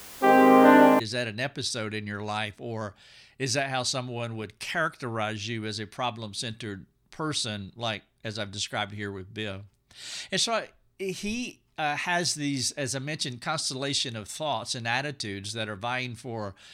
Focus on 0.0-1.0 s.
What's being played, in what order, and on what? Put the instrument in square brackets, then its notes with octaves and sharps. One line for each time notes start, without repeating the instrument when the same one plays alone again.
[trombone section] D#3 G#3 C4 [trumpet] G4
[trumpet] D4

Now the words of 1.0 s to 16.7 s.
Is that an episode in your life? Or is that how someone would characterize you as a problem centered person, like as I've described here with Bill? And so he uh, has these, as I mentioned, constellation of thoughts and attitudes that are vying for